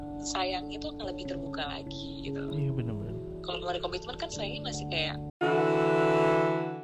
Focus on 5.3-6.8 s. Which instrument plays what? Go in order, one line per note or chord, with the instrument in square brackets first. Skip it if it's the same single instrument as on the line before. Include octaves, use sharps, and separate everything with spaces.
[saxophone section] D3 E3 F#4 A4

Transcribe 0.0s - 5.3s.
sayang itu akan lebih terbuka lagi gitu. Iya bener-bener. Kalau belum ada komitmen kan sayangnya masih kayak